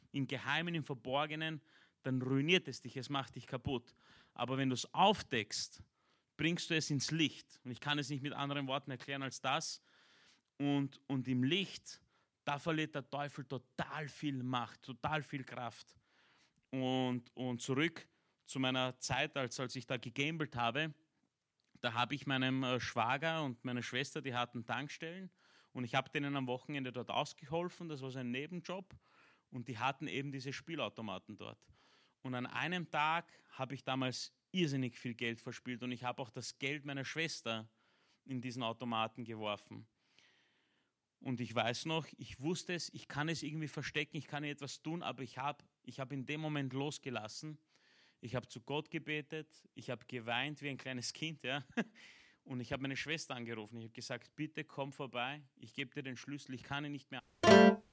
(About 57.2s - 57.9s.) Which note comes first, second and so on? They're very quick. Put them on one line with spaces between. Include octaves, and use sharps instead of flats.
F4 A3 G3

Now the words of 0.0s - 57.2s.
im Geheimen, im Verborgenen, dann ruiniert es dich, es macht dich kaputt. Aber wenn du es aufdeckst, bringst du es ins Licht. Und ich kann es nicht mit anderen Worten erklären als das. Und, und im Licht, da verliert der Teufel total viel Macht, total viel Kraft. Und, und zurück zu meiner Zeit, als, als ich da gegambelt habe, da habe ich meinem äh, Schwager und meiner Schwester, die hatten Tankstellen und ich habe denen am Wochenende dort ausgeholfen, das war so ein Nebenjob und die hatten eben diese Spielautomaten dort. Und an einem Tag habe ich damals irrsinnig viel Geld verspielt und ich habe auch das Geld meiner Schwester in diesen Automaten geworfen. Und ich weiß noch, ich wusste es, ich kann es irgendwie verstecken, ich kann etwas tun, aber ich habe ich hab in dem Moment losgelassen. Ich habe zu Gott gebetet, ich habe geweint wie ein kleines Kind, ja. Und ich habe meine Schwester angerufen. Ich habe gesagt, bitte komm vorbei, ich gebe dir den Schlüssel, ich kann nicht mehr